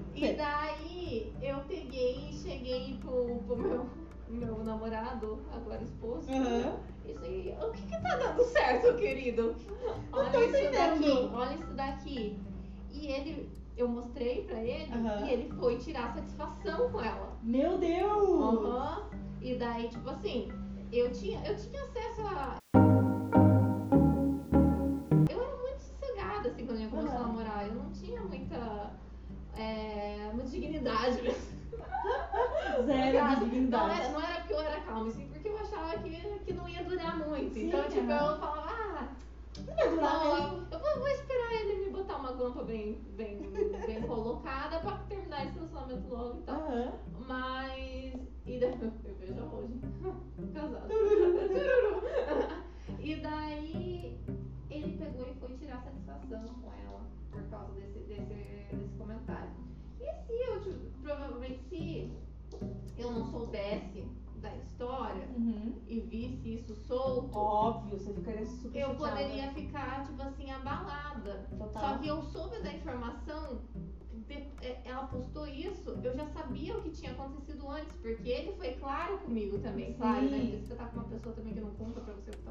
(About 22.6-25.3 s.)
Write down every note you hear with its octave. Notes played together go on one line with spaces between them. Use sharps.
G#2 G3 C4 D#4 A#4
G#2 G3 C4 D#4 A#4
D#2 D#3 G3 C#4
D#2 D#3 G3 C#4
D#3 G3